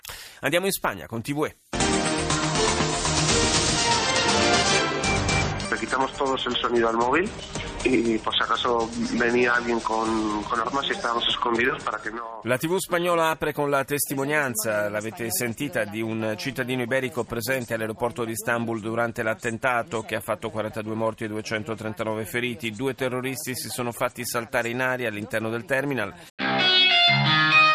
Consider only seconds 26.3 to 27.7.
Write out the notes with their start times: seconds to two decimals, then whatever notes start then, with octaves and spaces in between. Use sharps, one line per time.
26.40 C2
26.60 F#4
26.91 F5
27.08 C#2
27.26 D#3
27.52 D#5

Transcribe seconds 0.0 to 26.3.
Andiamo in Spagna con TVE. Le quitamos todos el sonido al móvil La TV spagnola apre con la testimonianza, l'avete sentita, di un cittadino iberico presente all'aeroporto di Istanbul durante l'attentato che ha fatto 42 morti e 239 feriti. Due terroristi si sono fatti saltare in aria all'interno del terminal,